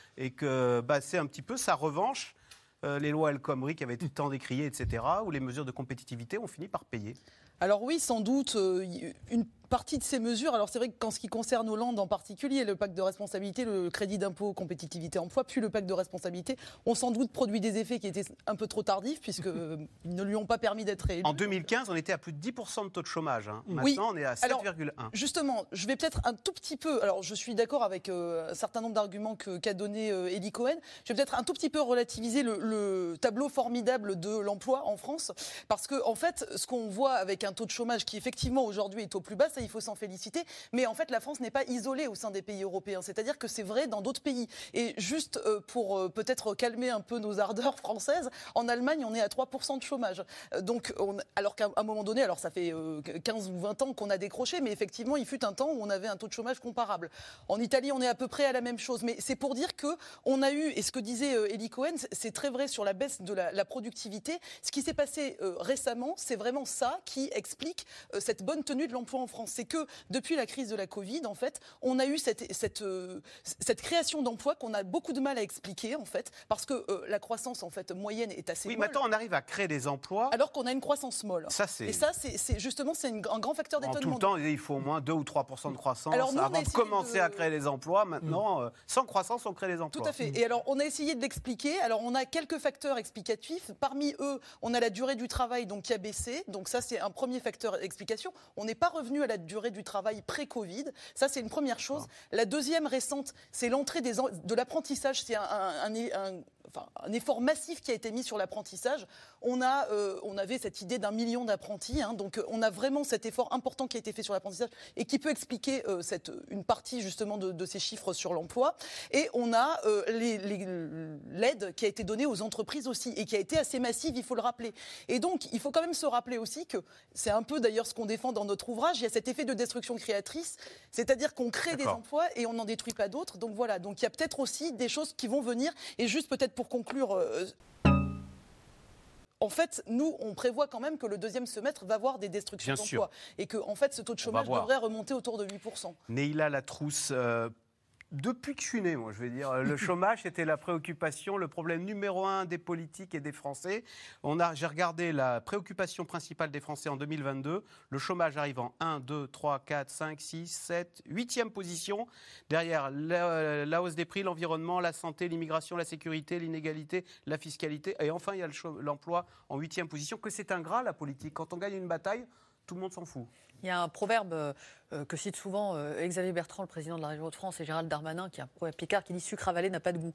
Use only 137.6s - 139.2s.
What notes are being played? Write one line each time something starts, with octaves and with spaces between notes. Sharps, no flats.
E2 C#3 G3 C#4 D#6 E7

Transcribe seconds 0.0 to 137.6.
Et que bah, c'est un petit peu sa revanche euh, les lois El Khomri qui avaient été tant décriées, etc., où les mesures de compétitivité ont fini par payer? Alors oui, sans doute, euh, une partie de ces mesures, alors c'est vrai que qu'en ce qui concerne Hollande en particulier, le pacte de responsabilité, le crédit d'impôt, compétitivité, emploi, puis le pacte de responsabilité, ont sans doute produit des effets qui étaient un peu trop tardifs, puisqu'ils euh, ne lui ont pas permis d'être élu. En 2015, on était à plus de 10% de taux de chômage. Hein. Maintenant, on est à 7,1. Justement, je vais peut-être un tout petit peu, alors je suis d'accord avec euh, un certain nombre d'arguments qu'a donné euh, Eddie Cohen, je vais peut-être un tout petit peu relativiser le, tableau formidable de l'emploi en France, parce que en fait, ce qu'on voit avec un taux de chômage qui effectivement aujourd'hui est au plus bas, il faut s'en féliciter. Mais en fait, la France n'est pas isolée au sein des pays européens. C'est-à-dire que c'est vrai dans d'autres pays. Et juste euh, pour euh, peut-être calmer un peu nos ardeurs françaises, en Allemagne, on est à 3% de chômage. Euh, donc, on, alors qu'à un moment donné, alors ça fait 15 ou 20 ans qu'on a décroché, mais effectivement, il fut un temps où on avait un taux de chômage comparable. En Italie, on est à peu près à la même chose. Mais c'est pour dire que on a eu, et ce que disait Elie Cohen, c'est très vrai sur la baisse de la, la productivité. Ce qui s'est passé récemment, c'est vraiment ça qui explique cette bonne tenue de l'emploi en France c'est que depuis la crise de la Covid, en fait, on a eu cette, cette, euh, cette création d'emplois qu'on a beaucoup de mal à expliquer, en fait, parce que euh, la croissance, en fait, moyenne est assez Oui, maintenant, on arrive à créer des emplois. Alors qu'on a une croissance molle. Ça, Et ça, c'est justement, c'est un grand facteur d'étonnement. En tout le temps, il faut au moins 2 ou 3 de croissance alors, avant de commencer à créer des emplois. Maintenant, euh, sans croissance, on crée des emplois. Tout à fait. Et alors, on a essayé de l'expliquer. Alors, on a quelques facteurs explicatifs. Parmi eux, on a la durée du travail donc, qui a baissé. Donc, ça, c'est un premier facteur d'explication. On n'est pas revenu à la durée du travail pré-Covid. Ça, c'est une première chose. La deuxième récente, c'est l'entrée de l'apprentissage. C'est un, un effort massif qui a été mis sur l'apprentissage. On, a, euh, on avait cette idée d'un million d'apprentis, hein, donc euh, on a vraiment cet effort important qui a été fait sur l'apprentissage et qui peut expliquer euh, cette, une partie justement de, ces chiffres sur l'emploi. Et on a l'aide qui a été donnée aux entreprises aussi et qui a été assez massive, il faut le rappeler. Et donc, il faut quand même se rappeler aussi que c'est un peu d'ailleurs ce qu'on défend dans notre ouvrage, il y a cet effet de destruction créatrice, c'est-à-dire qu'on crée des emplois et on n'en détruit pas d'autres. Donc voilà, donc il y a peut-être aussi des choses qui vont venir et juste peut-être pour conclure, euh,